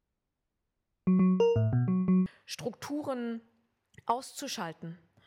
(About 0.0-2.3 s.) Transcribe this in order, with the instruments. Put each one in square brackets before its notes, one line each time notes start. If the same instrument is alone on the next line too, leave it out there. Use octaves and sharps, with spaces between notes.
[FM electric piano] F#3
F#3
A#4
A2
B2
F#3
F#3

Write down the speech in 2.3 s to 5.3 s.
Strukturen auszuschalten.